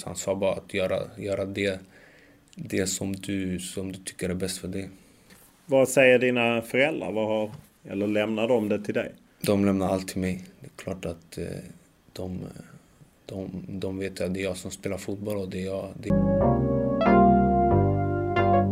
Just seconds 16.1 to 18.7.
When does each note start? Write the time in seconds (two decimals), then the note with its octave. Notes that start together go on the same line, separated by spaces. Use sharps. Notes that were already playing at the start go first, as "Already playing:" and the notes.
Already playing: G1 G2 E3 G3 C#4 C#5
16.40 C#2 C3 G3 A#3
17.01 E5
17.06 C#2 C3 G3 A#3 F4 F5
17.71 G1 G2 G3
18.36 G1 G2 G3 F4 F5
18.53 C#5